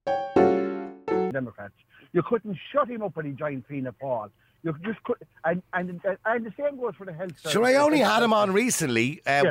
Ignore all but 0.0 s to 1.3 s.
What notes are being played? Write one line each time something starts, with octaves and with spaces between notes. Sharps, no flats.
C#5 G5
G3 C#4 F4 F#4 A4
F#3 A4